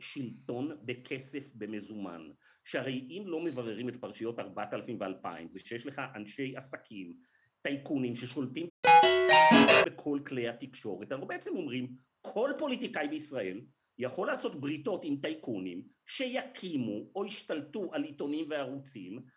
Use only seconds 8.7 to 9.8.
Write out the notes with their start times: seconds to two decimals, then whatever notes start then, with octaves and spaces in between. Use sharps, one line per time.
8.85 B4 G#5
9.03 F#4 E5
9.29 D#5 G5 A#5
9.51 A#3 B3 C#4 D4 E4 G#4
9.68 G4 A4 B4 C#5 D#5 E5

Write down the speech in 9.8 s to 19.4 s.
בכל כלי התקשורת, אנחנו בעצם אומרים כל פוליטיקאי בישראל יכול לעשות בריתות עם טייקונים שיקימו או ישתלטו על עיתונים וערוצים